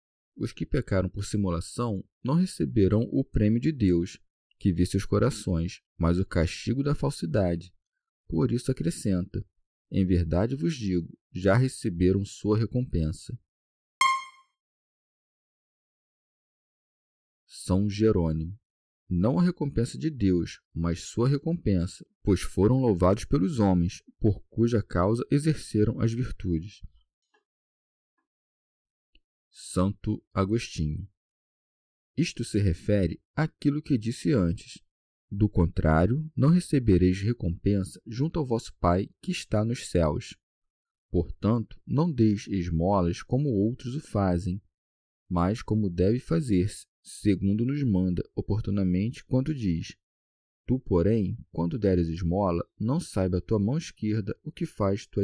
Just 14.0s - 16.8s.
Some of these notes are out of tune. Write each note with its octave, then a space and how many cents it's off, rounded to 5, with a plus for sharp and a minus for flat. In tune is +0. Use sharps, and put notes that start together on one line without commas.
C6 +30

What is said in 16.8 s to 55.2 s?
São Jerônimo. Não a recompensa de Deus, mas sua recompensa, pois foram louvados pelos homens, por cuja causa exerceram as virtudes. Santo Agostinho. Isto se refere àquilo que disse antes. Do contrário, não recebereis recompensa junto ao vosso Pai que está nos céus. Portanto, não deis esmolas como outros o fazem, mas como deve fazer-se, segundo nos manda oportunamente quando diz: Tu, porém, quando deres esmola, não saiba a tua mão esquerda o que faz tua